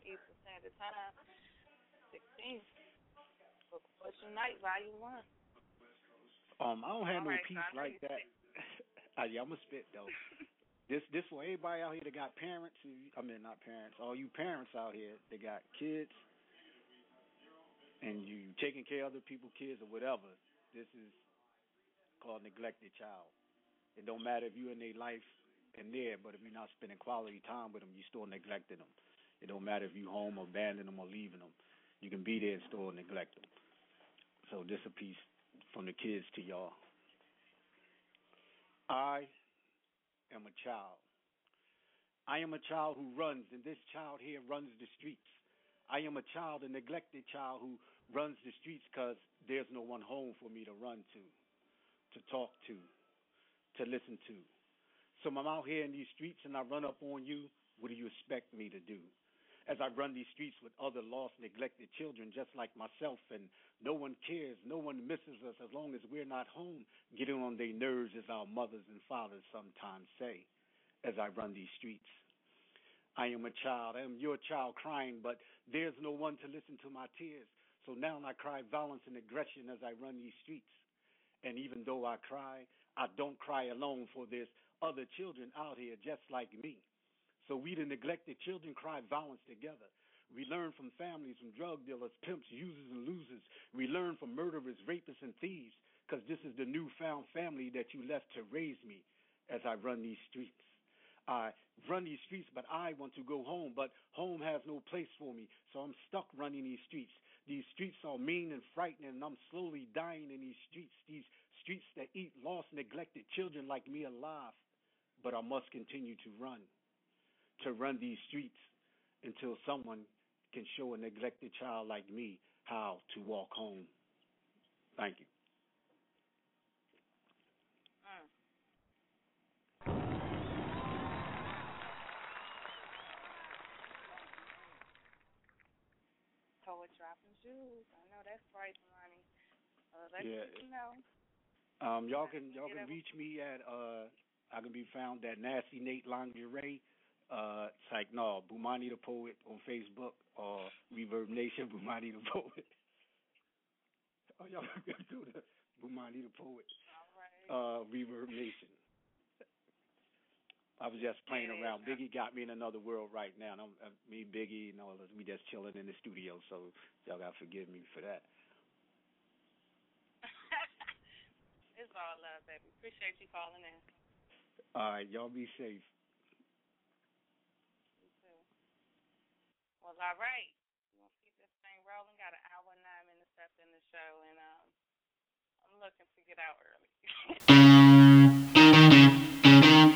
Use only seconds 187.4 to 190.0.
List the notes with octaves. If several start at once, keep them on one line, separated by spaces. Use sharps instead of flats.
C#3
D#3
D#3
C#3
C#3
D#3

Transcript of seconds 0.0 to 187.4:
Eastern Standard Time, 16th. for Question Night, Volume 1. Um, I don't have All no right, piece so like that. uh, yeah, I'm gonna spit though. this this for everybody out here that got parents. I mean, not parents. All you parents out here that got kids, and you taking care of other people's kids or whatever. This is called neglected child. It don't matter if you're in their life and there, but if you're not spending quality time with them, you're still neglecting them. It don't matter if you home or abandon them or leaving them. You can be there and still neglect them. So this a piece from the kids to y'all. I am a child. I am a child who runs, and this child here runs the streets. I am a child, a neglected child who runs the streets because there's no one home for me to run to, to talk to, to listen to. So I'm out here in these streets and I run up on you. What do you expect me to do? As I run these streets with other lost, neglected children just like myself, and no one cares, no one misses us as long as we're not home. Getting on their nerves, as our mothers and fathers sometimes say, as I run these streets. I am a child, I am your child crying, but there's no one to listen to my tears. So now I cry violence and aggression as I run these streets. And even though I cry, I don't cry alone, for there's other children out here just like me. So we, the neglected children, cry violence together. We learn from families, from drug dealers, pimps, users, and losers. We learn from murderers, rapists, and thieves, because this is the newfound family that you left to raise me as I run these streets. I run these streets, but I want to go home, but home has no place for me, so I'm stuck running these streets. These streets are mean and frightening, and I'm slowly dying in these streets, these streets that eat lost, neglected children like me alive. But I must continue to run, to run these streets until someone can show a neglected child like me how to walk home. Thank you. Poet dropping jewels. I know that's right, money. Uh, let Yeah. people know. Um, y'all can y'all can reach me at uh I can be found at Nasty Nate Lingerie. Uh it's like no, Bumani the Poet on Facebook or Reverb Nation, Bumani the Poet. Oh y'all can go to Bumani the Poet. Uh Reverb Nation. I was just playing around. Biggie got me in another world right now. And I'm, uh, me, Biggie, and all this, we just chilling in the studio. So y'all gotta forgive me for that. It's all love, baby. Appreciate you calling in. All right, y'all be safe. You too. Well, all right. We're gonna keep this thing rolling. Got an hour and nine minutes left in the show, and um, I'm looking to get out early.